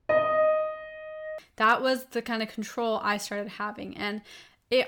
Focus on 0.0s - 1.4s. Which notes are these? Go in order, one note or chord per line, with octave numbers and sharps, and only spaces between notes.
D#5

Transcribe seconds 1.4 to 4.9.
That was the kind of control I started having. And it